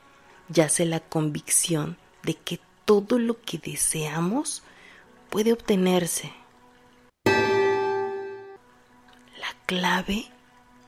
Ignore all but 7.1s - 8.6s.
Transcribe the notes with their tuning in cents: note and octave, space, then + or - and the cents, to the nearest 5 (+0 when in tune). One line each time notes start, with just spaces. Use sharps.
G4 +0 A5 -25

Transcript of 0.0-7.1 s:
yace la convicción de que todo lo que deseamos puede obtenerse.